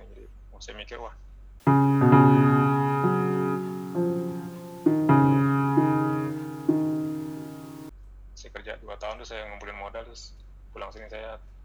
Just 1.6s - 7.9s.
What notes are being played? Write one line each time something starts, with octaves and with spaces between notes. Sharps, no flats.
C#3
B2
C#3
F#3
F3
D#3
C#3
D#3
D#3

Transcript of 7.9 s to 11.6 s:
saya kerja dua tahun tuh saya ngumpulin modal terus pulang sini saya